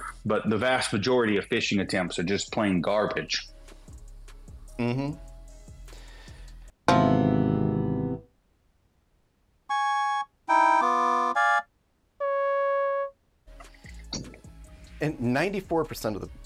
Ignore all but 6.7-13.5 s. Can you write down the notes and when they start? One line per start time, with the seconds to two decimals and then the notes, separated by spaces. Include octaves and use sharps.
6.88 G#1 C3 E3 F3 B3
9.70 G#5 C#6
10.49 D#4 E4 G5
10.81 B3 F4 D6
11.36 D5 F5 G#5
12.21 C#5